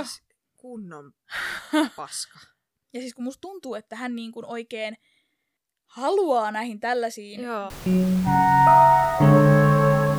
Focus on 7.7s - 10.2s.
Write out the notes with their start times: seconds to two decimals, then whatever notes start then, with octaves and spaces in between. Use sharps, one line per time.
7.86 F#3
8.27 C#3 F#5 A#5
8.67 E5 D#6
9.20 D3 G#3 C4 A4 C#5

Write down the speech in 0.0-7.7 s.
Siis kunnon paska. Ja siis kun musta tuntuu, että hän niin kuin oikein haluaa näihin tällaisiin Joo.